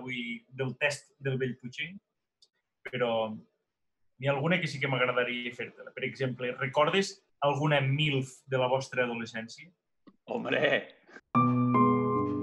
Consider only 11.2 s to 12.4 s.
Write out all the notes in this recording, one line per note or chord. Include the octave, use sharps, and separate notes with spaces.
B2 D6
G#3 B3 C6
G2